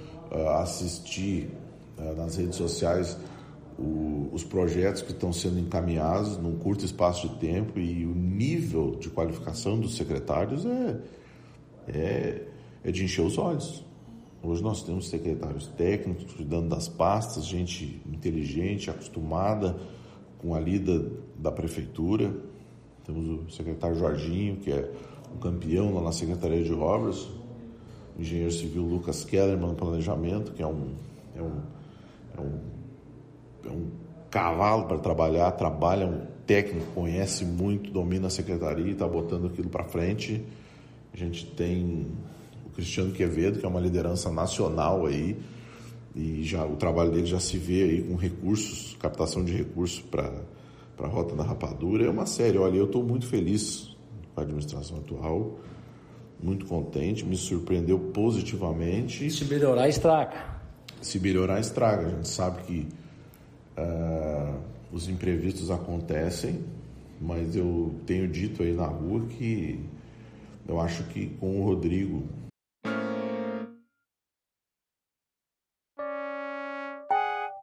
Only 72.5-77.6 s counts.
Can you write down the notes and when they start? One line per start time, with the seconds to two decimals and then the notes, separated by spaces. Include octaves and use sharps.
72.85 A2 A3 A#3 C#4 C5 F6
75.99 C#4 D5
77.11 G#4 F#5 G5